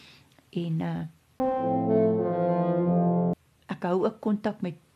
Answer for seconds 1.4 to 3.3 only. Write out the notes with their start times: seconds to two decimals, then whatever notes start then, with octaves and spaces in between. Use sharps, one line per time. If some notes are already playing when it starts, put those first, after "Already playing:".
Already playing: C4
1.56 A2 F3
1.87 A3
2.19 F2 E3 F3
2.81 F2 C3 F3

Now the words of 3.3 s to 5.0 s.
ek hou ook kontak met